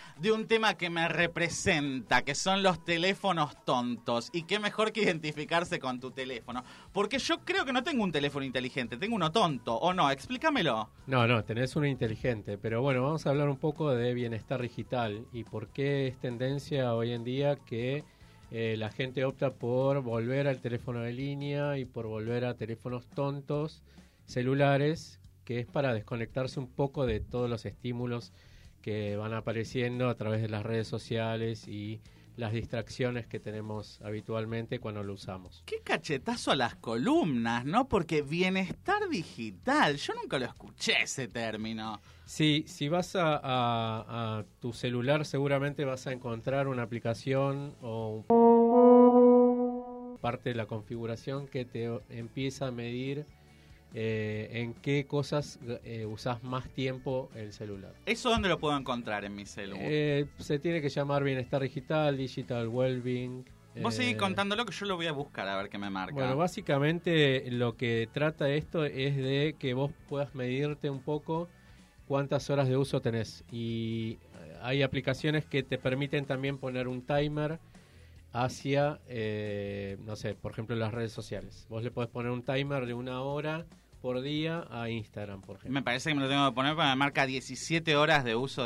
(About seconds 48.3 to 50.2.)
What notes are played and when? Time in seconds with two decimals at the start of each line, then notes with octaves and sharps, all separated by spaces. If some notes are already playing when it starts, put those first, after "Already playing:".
Already playing: A#3
48.72 B3
49.12 B3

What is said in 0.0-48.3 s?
de un tema que me representa, que son los teléfonos tontos. Y qué mejor que identificarse con tu teléfono. Porque yo creo que no tengo un teléfono inteligente, tengo uno tonto, ¿o no? Explícamelo. No, no, tenés uno inteligente, pero bueno, vamos a hablar un poco de bienestar digital y por qué es tendencia hoy en día que eh, la gente opta por volver al teléfono de línea y por volver a teléfonos tontos, celulares, que es para desconectarse un poco de todos los estímulos que van apareciendo a través de las redes sociales y las distracciones que tenemos habitualmente cuando lo usamos. Qué cachetazo a las columnas, ¿no? Porque bienestar digital, yo nunca lo escuché ese término. Sí, si vas a, a- a tu celular seguramente vas a encontrar una aplicación o